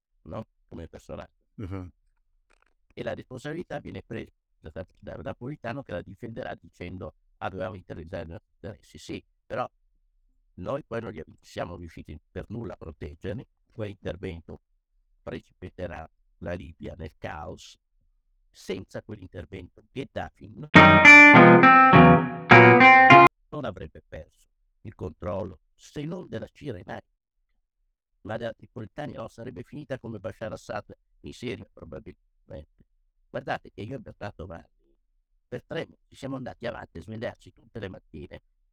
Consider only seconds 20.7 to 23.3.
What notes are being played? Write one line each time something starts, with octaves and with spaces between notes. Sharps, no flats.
F#2 D#3 G3 D#4
D4
C3 F3 G#3 B3
C4
E2 C#3 F#3
A#2 F#3 A#3 B3
C4
C#3 F4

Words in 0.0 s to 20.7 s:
no? Come personaggio. Uh-huh. E la responsabilità viene presa da, da Napolitano che la difenderà dicendo avevamo interessato i nostri interessi. Sì, però noi poi non siamo riusciti per nulla a proteggerli. Quell'intervento precipiterà la Libia nel caos. Senza quell'intervento Gheddafi